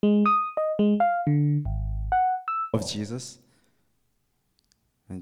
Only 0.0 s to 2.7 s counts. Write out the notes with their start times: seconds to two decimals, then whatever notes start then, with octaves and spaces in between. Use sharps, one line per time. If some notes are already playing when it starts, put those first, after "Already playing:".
0.03 G#3
0.26 D#6
0.57 D#5
0.79 G#3
1.00 F5
1.27 D3
1.65 G#1
2.12 F#5
2.48 E6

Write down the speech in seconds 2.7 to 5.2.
off Jesus. And